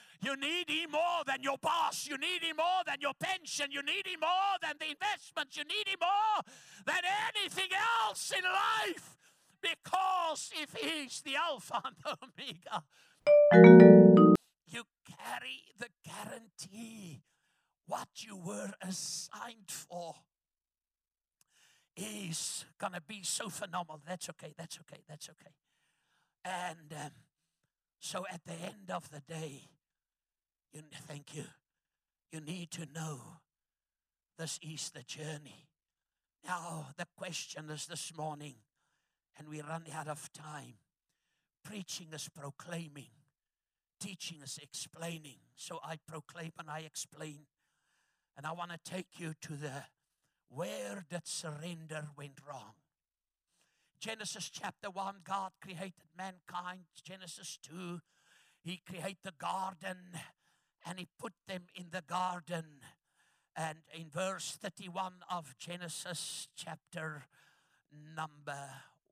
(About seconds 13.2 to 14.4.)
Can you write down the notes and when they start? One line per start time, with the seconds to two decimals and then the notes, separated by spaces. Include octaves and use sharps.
13.27 D5
13.51 F3 G#3 F#4 A#4
13.64 A#3 F#4
13.80 G3 A4 D5
14.17 D#4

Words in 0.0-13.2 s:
you need Him more than your boss, you need Him more than your pension, you need Him more than the investments, you need Him more than anything else in life. Because if He's the Alpha and the Omega,